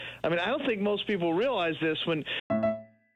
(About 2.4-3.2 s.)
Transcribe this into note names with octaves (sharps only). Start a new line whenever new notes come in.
A2 E5
E5